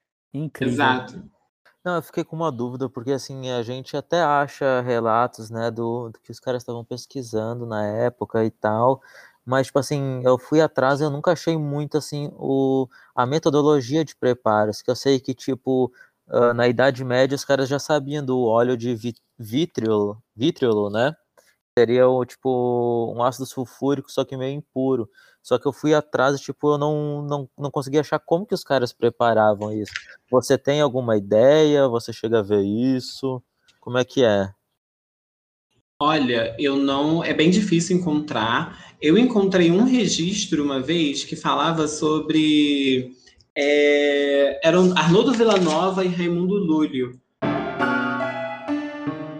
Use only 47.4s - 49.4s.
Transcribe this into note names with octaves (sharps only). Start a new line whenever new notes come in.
D2 C3 F3 D4
F4 G4
B2 C#4 F5 A5 F6 F#6
E5 G#5
D4
D#3